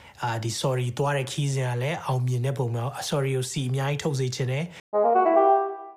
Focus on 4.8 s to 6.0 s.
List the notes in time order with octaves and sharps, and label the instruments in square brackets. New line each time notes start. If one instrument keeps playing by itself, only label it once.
[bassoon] G#3
A#3
F#4
E4
G4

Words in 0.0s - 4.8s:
အာဒီ sorry သွားတဲ့ခီးစဉ်ကလည်းအောင်မြင်တဲ့ပုံမျိုး sorry ကိုစီအများကြီးထုတ်စေချင်တယ်။